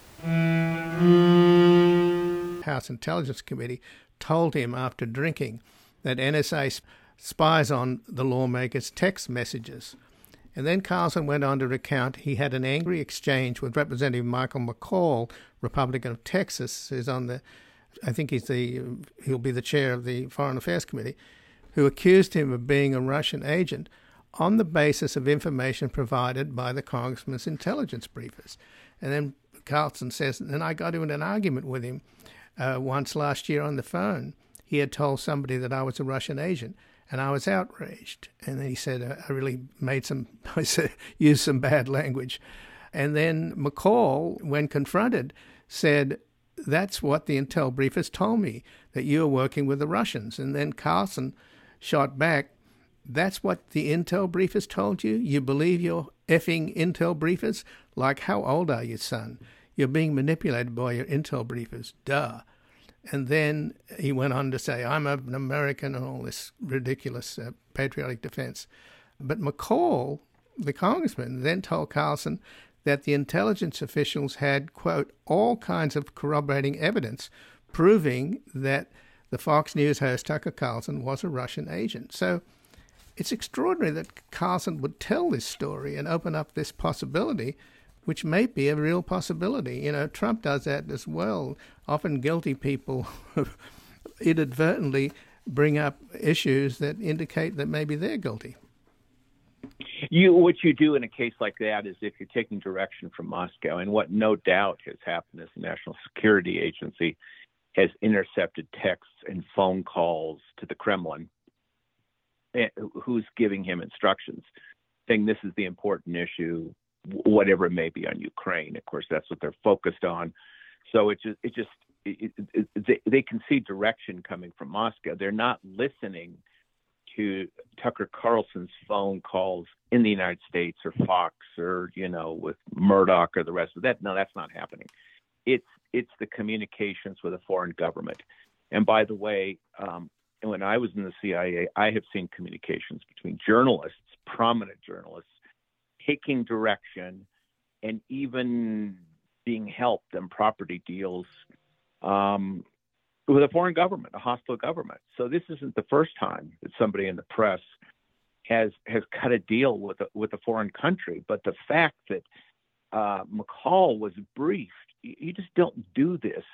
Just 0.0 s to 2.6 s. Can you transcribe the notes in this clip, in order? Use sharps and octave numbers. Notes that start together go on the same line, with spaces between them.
E3
F3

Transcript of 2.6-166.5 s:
House Intelligence Committee told him after drinking that NSA spies on the lawmakers' text messages. And then Carlson went on to recount he had an angry exchange with Representative Michael McCaul, Republican of Texas, who's on the, I think he's the, he'll be the chair of the Foreign Affairs Committee, who accused him of being a Russian agent on the basis of information provided by the congressman's intelligence briefers. And then Carlson says, and I got into an argument with him uh, once last year on the phone. He had told somebody that I was a Russian agent, and I was outraged. And then he said I really made some, I said used some bad language. And then McCaul, when confronted, said, "That's what the intel briefers told me that you were working with the Russians." And then Carlson shot back, "That's what the intel briefers told you? You believe your effing intel briefers? Like, how old are you, son?" You're being manipulated by your intel briefers. Duh. And then he went on to say, I'm an American and all this ridiculous uh, patriotic defense. But McCaul, the congressman, then told Carlson that the intelligence officials had, quote, all kinds of corroborating evidence proving that the Fox News host Tucker Carlson was a Russian agent. So it's extraordinary that Carlson would tell this story and open up this possibility which may be a real possibility. You know, Trump does that as well. Often guilty people inadvertently bring up issues that indicate that maybe they're guilty. You, what you do in a case like that is if you're taking direction from Moscow, and what no doubt has happened is the National Security Agency has intercepted texts and phone calls to the Kremlin, eh, who's giving him instructions, saying this is the important issue whatever it may be on Ukraine. Of course, that's what they're focused on. So it just it just it, it, they, they can see direction coming from Moscow. They're not listening to Tucker Carlson's phone calls in the United States or Fox or you know with Murdoch or the rest of that. No, that's not happening. it's it's the communications with a foreign government. And by the way, um, when I was in the CIA, I have seen communications between journalists, prominent journalists, taking direction and even being helped in property deals um, with a foreign government, a hostile government. So this isn't the first time that somebody in the press has has cut a deal with a, with a foreign country. But the fact that uh, McCaul was briefed, you, you just don't do this.